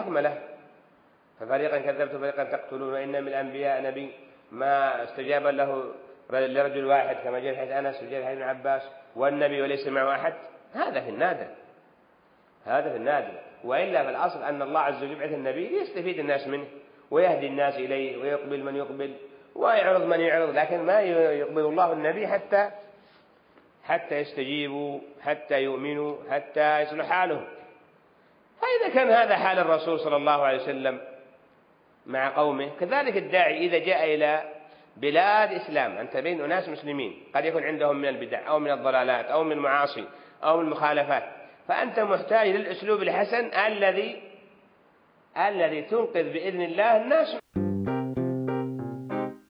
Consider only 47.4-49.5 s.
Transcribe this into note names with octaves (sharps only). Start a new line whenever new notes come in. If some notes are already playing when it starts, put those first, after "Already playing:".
G2 F3
C3 C4 G4 A#4
C3 F3
C4 G4 A#4
A#2
G#3 C4 D#4 G4